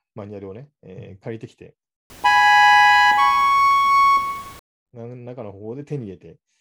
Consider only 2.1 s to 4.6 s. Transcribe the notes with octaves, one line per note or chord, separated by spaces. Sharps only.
G#5 B5
C#6